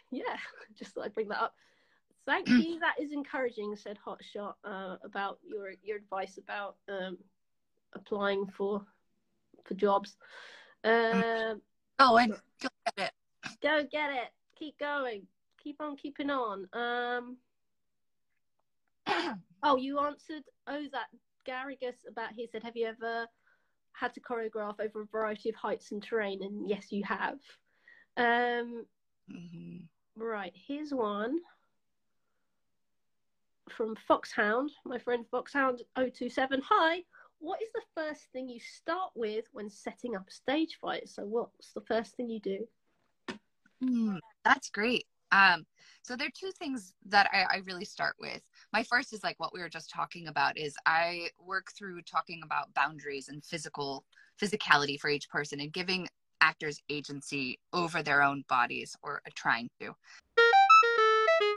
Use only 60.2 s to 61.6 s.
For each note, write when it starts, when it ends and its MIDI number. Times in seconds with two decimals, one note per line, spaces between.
60.37 60.48 70
60.53 60.64 79
60.69 60.81 88
60.82 60.94 70
60.98 61.25 69
61.27 61.39 76
61.40 61.51 68